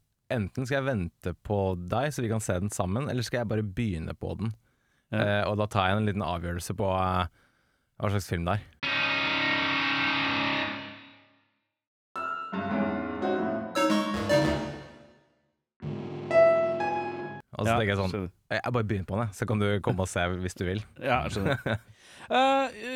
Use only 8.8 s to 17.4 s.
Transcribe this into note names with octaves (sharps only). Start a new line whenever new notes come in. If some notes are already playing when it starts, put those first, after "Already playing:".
C#4 D#4
E6 F6
C#2 G2
E2 G#2 C#4
C#4 D#4 F#4 C5
F2 A2
D#4 C#5 E6
G#3 C#6
C2 G2
C#3 D#4 D5
G1 D2
G#2 D3 G#3
E5
G#5